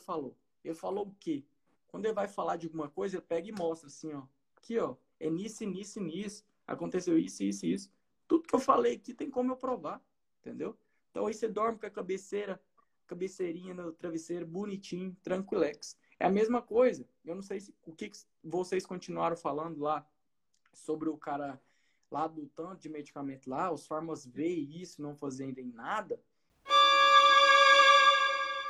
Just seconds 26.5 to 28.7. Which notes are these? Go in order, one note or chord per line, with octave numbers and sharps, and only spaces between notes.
C#5 D6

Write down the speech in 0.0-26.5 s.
falou. Ele falou o quê? Quando ele vai falar de alguma coisa, ele pega e mostra assim, ó. Aqui, ó. É nisso, nisso, nisso. Aconteceu isso, isso, isso. Tudo que eu falei aqui tem como eu provar. Entendeu? Então aí você dorme com a cabeceira, cabeceirinha no travesseiro, bonitinho, tranquilex. É a mesma coisa. Eu não sei se, o que vocês continuaram falando lá sobre o cara lá do tanto de medicamento lá, os farmas veem isso, não fazendo nada.